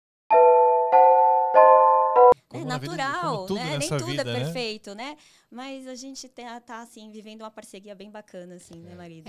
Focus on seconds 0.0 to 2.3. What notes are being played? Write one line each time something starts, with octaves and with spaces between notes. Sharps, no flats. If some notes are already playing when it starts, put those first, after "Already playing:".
B4 E5 A5
C5 F#5 A5
C5 D#5 A5 C6
B4 F#5 B5